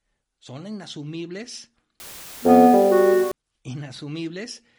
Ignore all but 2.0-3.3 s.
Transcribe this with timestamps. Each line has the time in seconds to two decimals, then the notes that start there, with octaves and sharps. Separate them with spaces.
2.45 F2 B3
2.73 G3
2.91 F#4